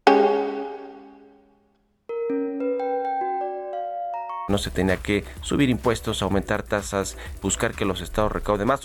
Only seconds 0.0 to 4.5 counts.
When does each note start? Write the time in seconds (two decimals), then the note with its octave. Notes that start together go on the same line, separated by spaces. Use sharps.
0.07 G#3 C#4 G4
2.09 A#4
2.30 C#4
2.60 B4
2.80 G5
3.05 G5
3.21 F#4
3.41 D5
3.73 F5
4.14 A#5
4.29 C#6